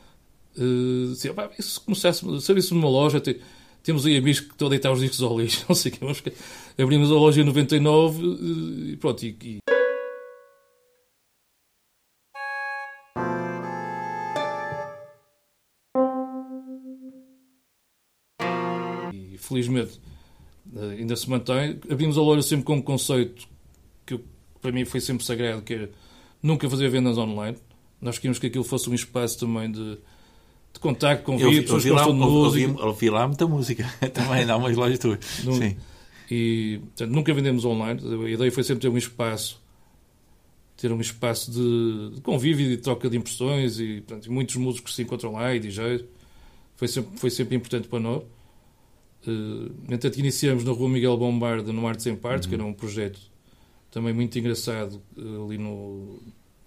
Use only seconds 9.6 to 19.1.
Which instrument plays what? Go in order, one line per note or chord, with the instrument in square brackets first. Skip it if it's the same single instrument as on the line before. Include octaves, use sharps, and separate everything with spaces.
[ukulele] B4 C#5
[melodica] C#5 G#5
[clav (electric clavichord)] B2 F3 A3 [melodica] C5 D5
[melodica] G#4 A4
[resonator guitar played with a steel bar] D5
[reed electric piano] C4
[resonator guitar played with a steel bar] B2 A#3 [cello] F3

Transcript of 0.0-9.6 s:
uh, dizia, pá, se começasse, se isso numa loja, tem, temos aí amigos que estão a deitar os discos ao lixo, não sei o que, vamos, abrimos a loja em 99 uh, e pronto, e,